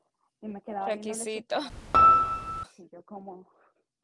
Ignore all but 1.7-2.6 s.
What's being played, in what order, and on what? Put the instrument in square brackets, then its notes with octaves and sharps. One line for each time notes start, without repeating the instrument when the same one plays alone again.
[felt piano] E6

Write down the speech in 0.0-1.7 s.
y me quedaba Requisito.